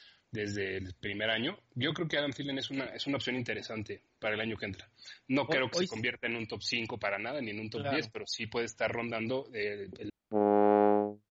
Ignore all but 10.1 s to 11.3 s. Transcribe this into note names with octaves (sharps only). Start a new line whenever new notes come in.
G#2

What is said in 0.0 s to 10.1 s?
desde el primer año. Yo creo que Adam Thielen es una, es una opción interesante para el año que entra. No creo que se convierta en un top 5 para nada, ni en un top 10, pero sí puede estar rondando el,